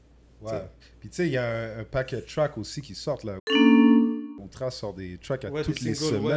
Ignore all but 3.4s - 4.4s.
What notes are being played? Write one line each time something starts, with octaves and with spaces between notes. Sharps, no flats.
A#3 C#4 D4 A4